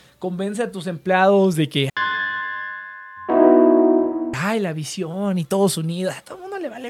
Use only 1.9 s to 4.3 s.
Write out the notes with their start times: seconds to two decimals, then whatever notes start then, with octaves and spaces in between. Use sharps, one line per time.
1.97 C6 F#6 G#6 A6
3.29 B3 D#4 E4 F#4